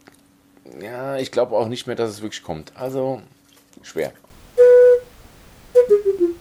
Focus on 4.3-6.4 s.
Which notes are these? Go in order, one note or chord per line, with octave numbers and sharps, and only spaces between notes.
B4
B4
G#4
G4
F4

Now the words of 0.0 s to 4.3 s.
ja, ich glaube auch nicht mehr, dass es wirklich kommt. Also schwer.